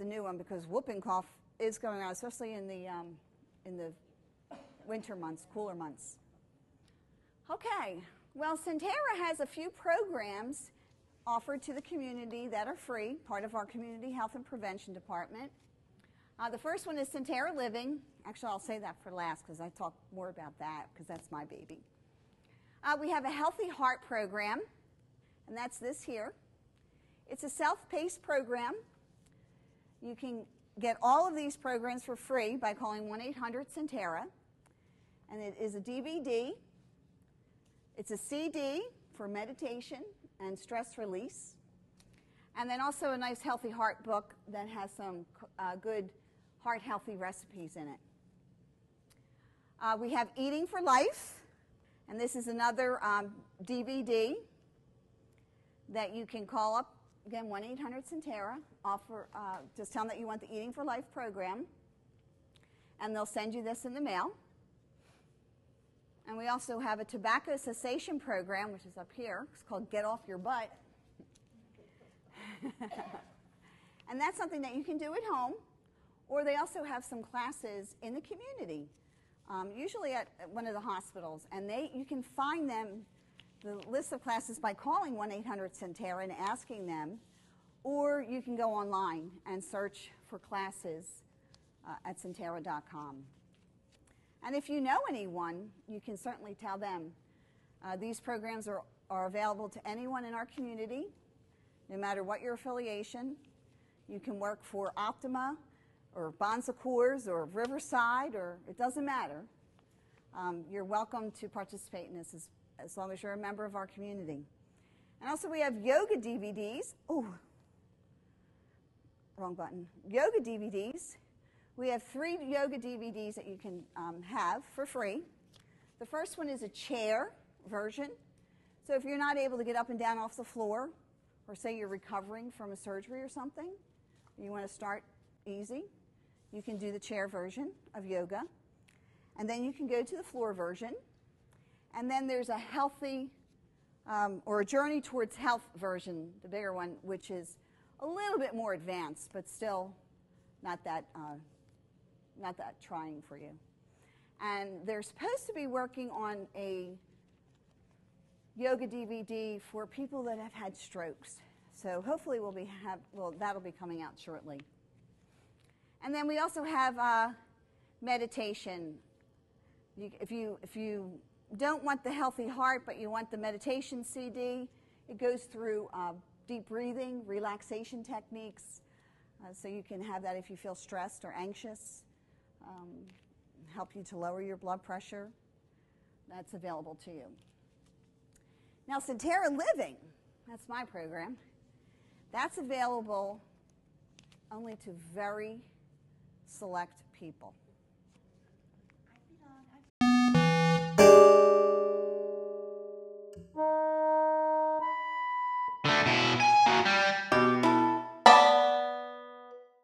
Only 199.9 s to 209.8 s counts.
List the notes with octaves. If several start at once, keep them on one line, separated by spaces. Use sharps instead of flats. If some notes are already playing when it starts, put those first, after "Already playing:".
B3
E3
G#3 D4 G4
D#4
B5
D3 A3
B2 E4
G#5
A#3 F#4
G3
B2 G4
E4 A4
B3 D5 A5 B5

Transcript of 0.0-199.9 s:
the new one because whooping cough is going on, especially in the, um, in the winter months, cooler months. Okay, well, Sentara has a few programs offered to the community that are free, part of our Community Health and Prevention Department. Uh, the first one is Sentara Living. Actually, I'll say that for last because I talk more about that because that's my baby. Uh, we have a Healthy Heart program, and that's this here. It's a self paced program. You can get all of these programs for free by calling 1 800 Sentara. And it is a DVD, it's a CD for meditation and stress release. And then also a nice healthy heart book that has some uh, good heart healthy recipes in it. Uh, we have Eating for Life, and this is another um, DVD that you can call up again 1 800 Sentara. Offer, uh, just tell them that you want the Eating for Life program, and they'll send you this in the mail. And we also have a tobacco cessation program, which is up here. It's called Get Off Your Butt. and that's something that you can do at home, or they also have some classes in the community, um, usually at one of the hospitals. And they, you can find them, the list of classes, by calling 1 800 Sentara and asking them, or you can go online and search for classes uh, at sentara.com. And if you know anyone, you can certainly tell them. Uh, these programs are, are available to anyone in our community, no matter what your affiliation. You can work for Optima or Bon Secours or Riverside, or it doesn't matter. Um, you're welcome to participate in this as, long as you're a member of our community. And also, we have yoga DVDs. Oh, wrong button. Yoga DVDs. We have three yoga DVDs that you can um, have for free. The first one is a chair version. So if you're not able to get up and down off the floor, or say you're recovering from a surgery or something, you want to start easy, you can do the chair version of yoga. And then you can go to the floor version. And then there's a healthy um, or a journey towards health version, the bigger one, which is a little bit more advanced, but still not that, uh, not that trying for you. And they're supposed to be working on a yoga DVD for people that have had strokes. So hopefully we'll be have well that'll be coming out shortly. And then we also have uh, meditation. You, if you if you don't want the healthy heart but you want the meditation CD, it goes through uh, deep breathing, relaxation techniques, uh, so you can have that if you feel stressed or anxious. Um, help you to lower your blood pressure. That's available to you. Now, Sentara Living, that's my program, that's available only to very select people.